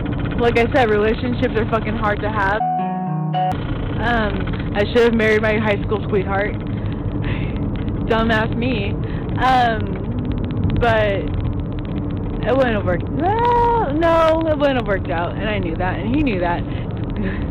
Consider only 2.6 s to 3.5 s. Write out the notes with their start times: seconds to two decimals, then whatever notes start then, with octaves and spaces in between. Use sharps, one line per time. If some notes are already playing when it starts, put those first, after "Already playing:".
Already playing: E2 F#5
2.79 F#3
3.07 D#3
3.33 F#3 F#5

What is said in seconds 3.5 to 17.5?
Um, I should have married my high school sweetheart. Dumbass me. Um, but it wouldn't have worked. No, no, it wouldn't have worked out, and I knew that, and he knew that.